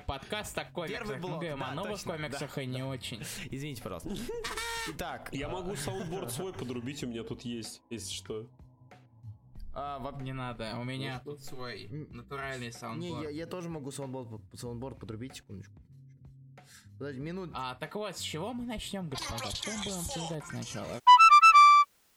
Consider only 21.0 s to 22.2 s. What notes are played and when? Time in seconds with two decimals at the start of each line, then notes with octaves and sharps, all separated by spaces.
21.07 B5
21.19 E6
21.30 D6
21.42 E6
21.53 D6